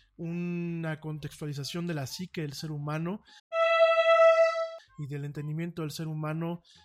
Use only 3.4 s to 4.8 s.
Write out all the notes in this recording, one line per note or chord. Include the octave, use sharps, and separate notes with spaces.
E5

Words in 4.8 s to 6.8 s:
y del entendimiento del ser humano